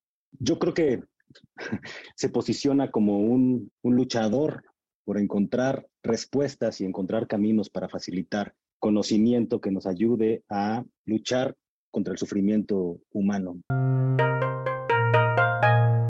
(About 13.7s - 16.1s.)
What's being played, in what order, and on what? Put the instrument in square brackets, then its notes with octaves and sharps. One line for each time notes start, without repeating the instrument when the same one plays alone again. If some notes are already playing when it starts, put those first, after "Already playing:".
Already playing: [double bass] C3 [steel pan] F5
[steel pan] A#4 D#5
C5
C5
[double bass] A#2 [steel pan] A#4
[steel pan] A#4 D#5
C5 F5
[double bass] A#2 [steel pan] D#5 G#5